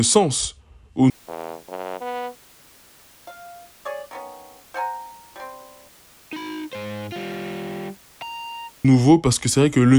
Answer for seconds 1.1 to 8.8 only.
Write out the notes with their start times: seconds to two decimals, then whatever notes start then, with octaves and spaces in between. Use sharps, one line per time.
1.28 E2
1.68 F#2
2.01 B3
3.27 F5
3.85 G#4 C#5 D5
4.11 D#3 B3 C#4
4.74 C5 F#5 G#5 A#5
5.36 G3 C4
6.33 D#4 B5
6.73 G#2 C5
7.12 G3 F4
8.22 A#5